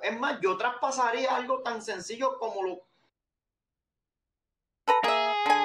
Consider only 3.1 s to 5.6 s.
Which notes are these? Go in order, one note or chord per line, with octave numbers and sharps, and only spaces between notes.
A4 B4 A#5
A#3 G#4 E5
D3 G#5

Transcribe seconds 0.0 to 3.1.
Es más, yo traspasaría algo tan sencillo como lo